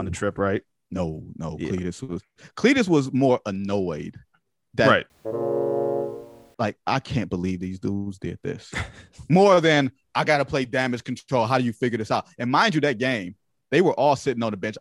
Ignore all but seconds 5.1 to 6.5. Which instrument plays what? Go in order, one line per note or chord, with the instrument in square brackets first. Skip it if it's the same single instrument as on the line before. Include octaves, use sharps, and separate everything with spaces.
[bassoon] A2
[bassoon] A#2 [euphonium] C#3